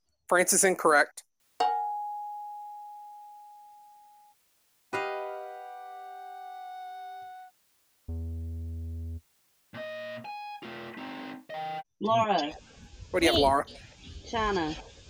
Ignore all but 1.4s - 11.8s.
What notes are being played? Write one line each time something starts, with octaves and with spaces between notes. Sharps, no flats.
A#4 F#5 G#5
G4 B4 D#5 F5 F#5
E2
A#2 D#5
G#5
A3 F4
C4 D#4
D#5 G5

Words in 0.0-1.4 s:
France is incorrect.